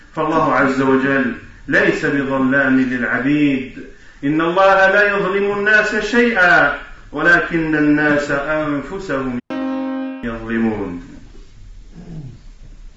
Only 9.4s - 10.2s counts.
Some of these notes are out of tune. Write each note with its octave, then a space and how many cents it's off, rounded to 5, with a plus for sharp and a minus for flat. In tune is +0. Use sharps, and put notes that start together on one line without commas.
C4 +20 D#4 +0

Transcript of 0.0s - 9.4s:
فالله عز وجل ليس بظلام للعبيد. إن الله لا يظلم الناس شيئا. ولكن الناس أنفسهم